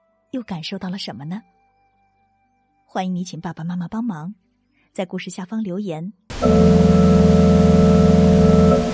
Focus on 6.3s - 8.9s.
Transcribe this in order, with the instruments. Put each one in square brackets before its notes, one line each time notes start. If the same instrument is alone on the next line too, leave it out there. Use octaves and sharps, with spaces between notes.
[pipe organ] E2 E3 F#3 G#3 A#3 A4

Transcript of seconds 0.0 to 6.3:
又感受到了什么呢？欢迎你请爸爸妈妈帮忙，在故事下方留言